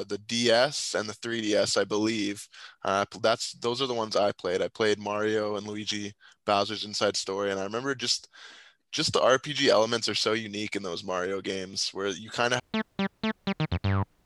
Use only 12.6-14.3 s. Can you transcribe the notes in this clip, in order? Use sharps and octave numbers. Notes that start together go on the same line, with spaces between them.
A3
G3
A3
G3
D#3
F2
G2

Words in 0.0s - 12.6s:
the DS and the 3DS, I believe. Uh, that's those are the ones I played. I played Mario and Luigi Bowser's Inside Story, and I remember just just the RPG elements are so unique in those Mario games, where you kind of